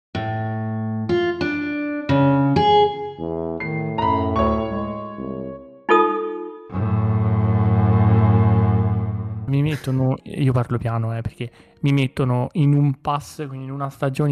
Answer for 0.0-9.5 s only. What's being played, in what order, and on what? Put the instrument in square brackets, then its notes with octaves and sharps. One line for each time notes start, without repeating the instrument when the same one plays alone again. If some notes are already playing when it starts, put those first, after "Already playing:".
[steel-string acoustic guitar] A2
F4
D4
C#3
G#4
[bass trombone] E2
[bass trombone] A2 [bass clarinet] D#3 [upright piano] C7
[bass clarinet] F#2 [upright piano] A#5 B5
[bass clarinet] D2 [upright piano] C#5 C#6
[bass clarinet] G#3
[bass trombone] C2
[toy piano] D#4 F4 A4 D#6
[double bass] F#2 A2